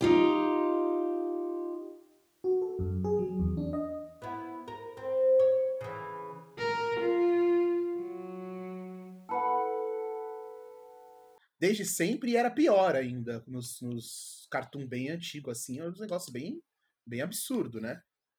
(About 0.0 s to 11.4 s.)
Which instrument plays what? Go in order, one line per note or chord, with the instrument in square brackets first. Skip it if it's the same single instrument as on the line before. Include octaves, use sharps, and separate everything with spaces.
[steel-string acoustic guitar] D#4 F4 G4
[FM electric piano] F#4
A4
F#2
G#4
F#3
E2
D4
D#5
[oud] B3 E4
A#4
C4
C#5
C#3 E3
[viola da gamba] A#4
F4
F#3
[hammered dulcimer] A4 B4 F#5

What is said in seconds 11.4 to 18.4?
Desde sempre e era pior ainda. Nos, nos cartoon bem antigo, assim, é um negócio bem, bem absurdo, né?